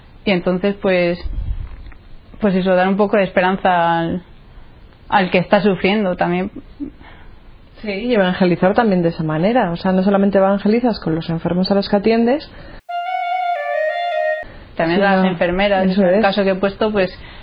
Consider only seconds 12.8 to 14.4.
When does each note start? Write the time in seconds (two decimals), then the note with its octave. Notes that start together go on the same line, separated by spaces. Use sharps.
12.89 F5
13.06 F#5
13.22 F5
13.32 F#5
13.39 F5
13.56 D5
13.73 D#5
13.89 F5
14.12 D#5